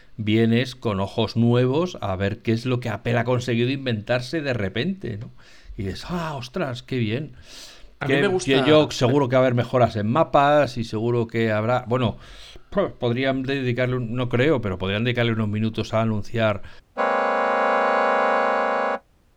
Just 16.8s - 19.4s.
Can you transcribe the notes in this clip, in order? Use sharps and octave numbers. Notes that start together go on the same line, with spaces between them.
G#3 A#3 C4 B4 C#5